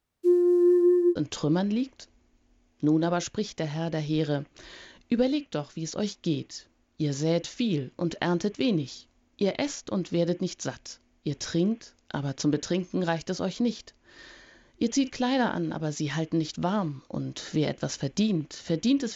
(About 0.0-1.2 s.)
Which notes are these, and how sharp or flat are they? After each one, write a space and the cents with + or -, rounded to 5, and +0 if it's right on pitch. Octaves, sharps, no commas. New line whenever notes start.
F4 +20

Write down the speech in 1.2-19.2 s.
in Trümmern liegt? Nun aber spricht der Herr der Heere, überlegt doch, wie es euch geht. Ihr sät viel und erntet wenig. Ihr esst und werdet nicht satt. Ihr trinkt, aber zum Betrinken reicht es euch nicht. Ihr zieht Kleider an, aber sie halten nicht warm, und wer etwas verdient, verdient es